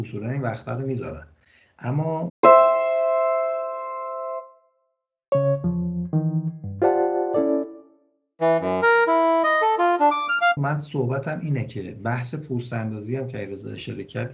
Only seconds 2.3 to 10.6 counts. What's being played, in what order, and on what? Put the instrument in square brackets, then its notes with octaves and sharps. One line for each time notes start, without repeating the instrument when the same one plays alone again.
[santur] C5 E5
[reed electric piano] C#3 C#5
E2 F3
D#3 E3
G2
F4 G4 C5 D5 F#5 A5
C#4 E4 A4 D5
[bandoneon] E3
F#2
A#4
E4
D#5
A4
F4
D4
D6
F6
F5